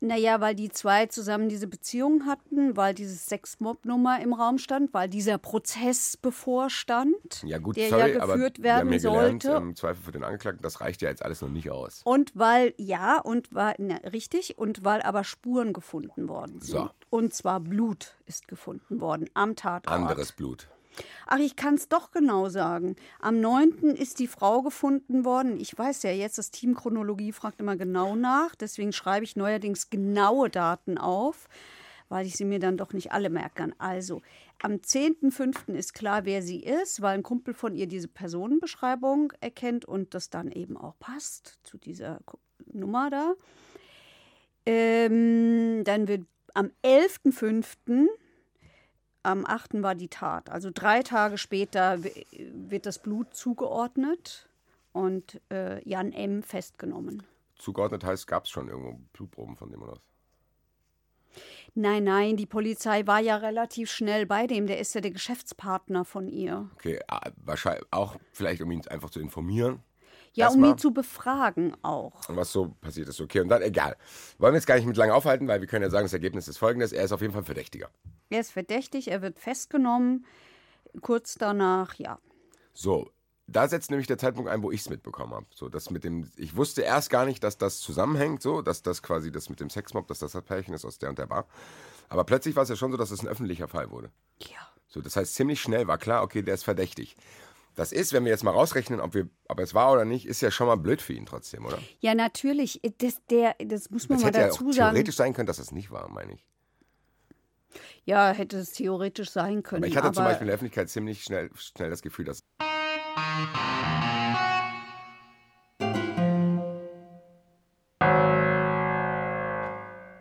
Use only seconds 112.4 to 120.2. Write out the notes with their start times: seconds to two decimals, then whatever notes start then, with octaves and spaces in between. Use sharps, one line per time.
112.60 D#4
113.17 D#3
113.54 G#2 C3
113.83 D#2
114.01 A#2
114.34 F#4
115.80 A2 G4 F5
115.94 E4 F4 B4
116.17 F3
118.01 G#1 F#3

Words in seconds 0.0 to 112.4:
Naja, weil die zwei zusammen diese Beziehung hatten, weil dieses Sex-Mob-Nummer im Raum stand, weil dieser Prozess bevorstand, Ja gut, der sorry, ja aber geführt wir haben werden hier gelernt, sollte. im Zweifel für den Angeklagten, das reicht ja jetzt alles noch nicht aus. Und weil, ja, und weil, na, richtig, und weil aber Spuren gefunden worden sind. So. Und zwar Blut ist gefunden worden am Tatort. Anderes Blut. Ach, ich kann es doch genau sagen. Am 9. ist die Frau gefunden worden. Ich weiß ja jetzt, das Team Chronologie fragt immer genau nach. Deswegen schreibe ich neuerdings genaue Daten auf, weil ich sie mir dann doch nicht alle merken kann. Also, am 10.5. ist klar, wer sie ist, weil ein Kumpel von ihr diese Personenbeschreibung erkennt und das dann eben auch passt zu dieser Nummer da. Ähm, dann wird am 11.5 am 8. war die Tat. Also drei Tage später wird das Blut zugeordnet und äh, Jan M. festgenommen. Zugeordnet heißt, gab es schon irgendwo Blutproben von dem oder was? Nein, nein, die Polizei war ja relativ schnell bei dem. Der ist ja der Geschäftspartner von ihr. Okay, ah, wahrscheinlich auch vielleicht, um ihn einfach zu informieren. Ja, um Erstmal. ihn zu befragen auch. Und was so passiert ist. Okay, und dann egal. Wollen wir jetzt gar nicht mit lange aufhalten, weil wir können ja sagen, das Ergebnis ist folgendes. Er ist auf jeden Fall Verdächtiger. Er ist verdächtig, er wird festgenommen. Kurz danach, ja. So, da setzt nämlich der Zeitpunkt ein, wo ich es mitbekommen habe. So, das mit dem, ich wusste erst gar nicht, dass das zusammenhängt, so, dass das quasi das mit dem Sexmob, dass das das Pärchen ist aus der und der Bar. Aber plötzlich war es ja schon so, dass es ein öffentlicher Fall wurde. Ja. So, das heißt, ziemlich schnell war klar, okay, der ist verdächtig. Das ist, wenn wir jetzt mal rausrechnen, ob, wir, ob es war oder nicht, ist ja schon mal blöd für ihn trotzdem, oder? Ja, natürlich. Das, der, das muss man Es mal hätte ja auch dazu sagen. theoretisch sein können, dass es nicht war, meine ich. Ja, hätte es theoretisch sein können. Aber ich hatte zum aber- Beispiel in der Öffentlichkeit ziemlich schnell, schnell das Gefühl, dass